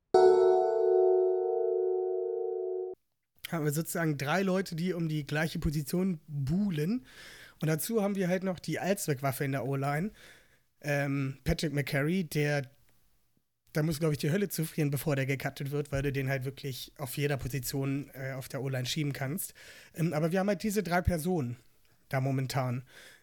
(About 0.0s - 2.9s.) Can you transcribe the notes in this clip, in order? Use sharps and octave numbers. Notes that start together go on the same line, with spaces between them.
F#4 A4 A#4 E5 F#5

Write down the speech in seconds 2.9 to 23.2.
Haben wir sozusagen drei Leute, die um die gleiche Position buhlen. Und dazu haben wir halt noch die Allzweckwaffe in der O-Line. Ähm, Patrick McCary, der da muss, glaube ich, die Hölle zufrieren, bevor der gecuttet wird, weil du den halt wirklich auf jeder Position äh, auf der O-Line schieben kannst. Ähm, aber wir haben halt diese drei Personen da momentan.